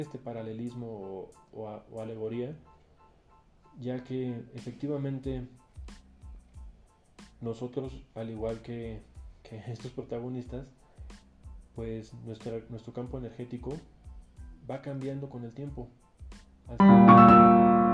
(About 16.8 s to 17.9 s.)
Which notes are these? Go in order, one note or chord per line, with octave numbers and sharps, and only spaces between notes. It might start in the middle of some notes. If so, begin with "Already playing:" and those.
Already playing: G3 B5
A#2
A#2 C#6
E6
A#2 E6